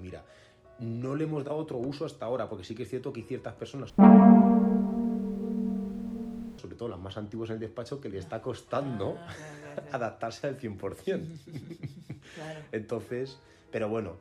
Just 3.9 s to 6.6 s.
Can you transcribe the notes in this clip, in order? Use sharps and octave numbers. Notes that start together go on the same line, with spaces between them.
G3 A3 A#3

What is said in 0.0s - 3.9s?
mira no le hemos dado otro uso hasta ahora, porque sí que es cierto que hay ciertas personas,